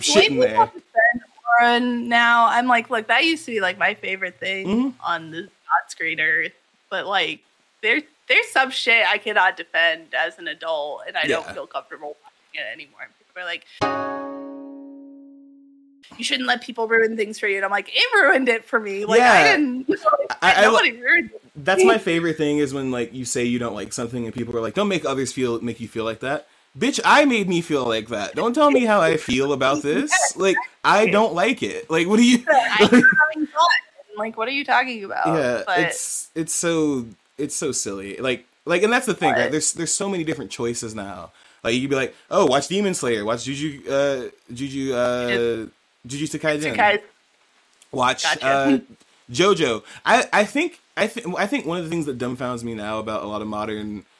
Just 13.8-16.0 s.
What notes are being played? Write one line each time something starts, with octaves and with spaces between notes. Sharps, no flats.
C#4 D#4 F#4 G#4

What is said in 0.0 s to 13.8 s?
shit in there. And now I'm like, look, that used to be like my favorite thing mm-hmm. on the not screener, but like there's there's some shit I cannot defend as an adult, and I yeah. don't feel comfortable watching it anymore. People are like,